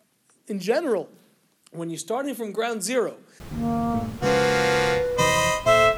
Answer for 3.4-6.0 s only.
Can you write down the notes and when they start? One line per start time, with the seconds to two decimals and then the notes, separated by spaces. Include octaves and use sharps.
3.51 F#1 D#2 A#3
3.93 G2 A#2 A3
4.22 C#3 F3 G#3 A#3 C#4 F#4 B4
5.18 F2 C3 E3 C5 D#5 B5
5.66 A#2 A4 C5 E5